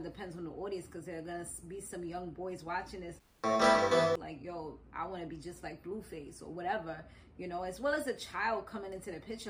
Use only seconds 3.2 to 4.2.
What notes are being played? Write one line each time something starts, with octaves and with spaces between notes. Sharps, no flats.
A2
G3 B3 E4 G4
G2
E3 B3